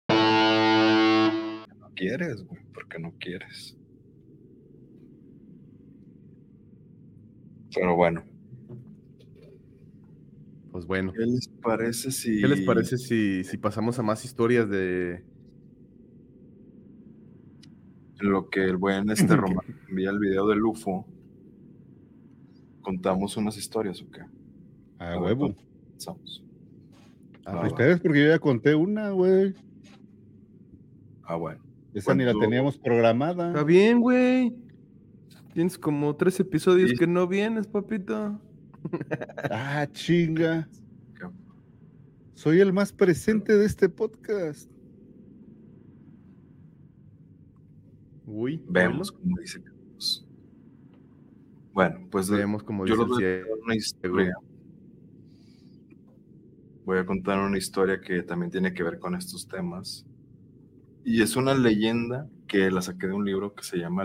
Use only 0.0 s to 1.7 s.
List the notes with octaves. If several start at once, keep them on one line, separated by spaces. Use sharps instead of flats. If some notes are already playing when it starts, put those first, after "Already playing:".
E4 A4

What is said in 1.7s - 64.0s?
no quieres, güey, porque no quieres. Pero bueno, Pues bueno. ¿qué les parece si. ¿Qué les parece si, si pasamos a más historias de. En lo que el buen este Román envía el video del UFO, contamos unas historias o qué? A huevo. Empezamos. Ah, Ah. Ustedes, porque yo ya conté una, güey. Ah, bueno. Esa ni la teníamos programada. Está bien, güey. Tienes como tres episodios Sí. que no vienes, papito. Ah, chinga. Soy el más presente de este podcast. Uy. Vemos como dice Carlos. Bueno, pues como yo les voy a contar una historia. Voy a contar una historia que también tiene que ver con estos temas. Y es una leyenda que la saqué de un libro que se llama